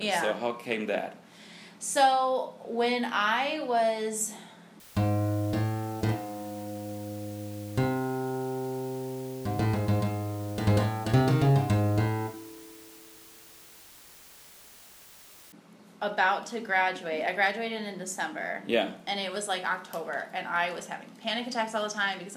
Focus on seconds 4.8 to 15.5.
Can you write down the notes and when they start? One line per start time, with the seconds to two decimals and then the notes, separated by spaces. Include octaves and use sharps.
4.97 G#2
5.53 A2
6.03 A2
6.09 G#2
7.77 C3
9.45 G#2
9.59 A2
9.73 G#2
9.88 G#2
10.02 G#2
10.58 A2
10.67 G#2
10.77 A2
11.06 A2
11.14 C3
11.28 D#3
11.41 C#3
11.56 G#2
11.70 G#2
11.98 A2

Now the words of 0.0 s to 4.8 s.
Yeah. So how came that? So when I was